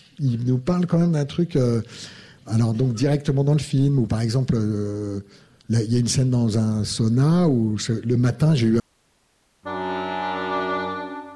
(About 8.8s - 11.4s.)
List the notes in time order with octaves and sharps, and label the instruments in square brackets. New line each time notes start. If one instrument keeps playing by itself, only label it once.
[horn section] F#2 [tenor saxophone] D4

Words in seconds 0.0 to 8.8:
il nous parle quand même d'un truc. euh, alors donc directement dans le film, ou par exemple, euh, là, il y a une scène dans un sauna où je- le matin j'ai eu